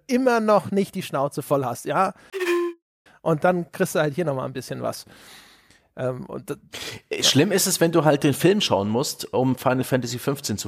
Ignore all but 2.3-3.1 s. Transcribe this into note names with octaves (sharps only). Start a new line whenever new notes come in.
G4
F#4
F4